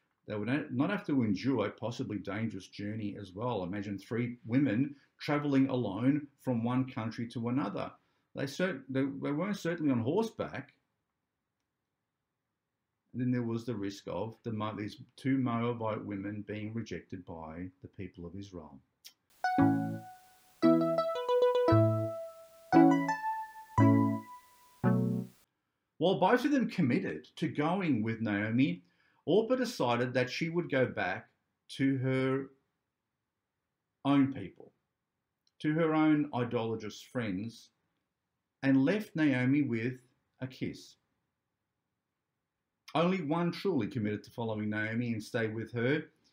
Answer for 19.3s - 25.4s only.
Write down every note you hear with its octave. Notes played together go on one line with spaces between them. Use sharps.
F#5
A2 E3 C#4
E3 B3 E4 E5
E5
E5
B4
B4
B4
B4
A2 A3 E4 E5
E3 C#4 E4 F#5
B5
A5
A2 A3 C#4 E4 B5
B2 F#3 A3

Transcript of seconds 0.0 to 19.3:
They would not have to endure a possibly dangerous journey as well. Imagine three women traveling alone from one country to another. They, cert- they weren't certainly on horseback, then there was the risk of the, these two Moabite women being rejected by the people of Israel.